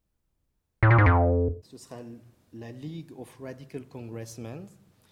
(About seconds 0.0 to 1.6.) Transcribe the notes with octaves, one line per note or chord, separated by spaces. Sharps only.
A2
A#2
G#2
F2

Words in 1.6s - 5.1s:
Ce sera la League of Radical Congressmen,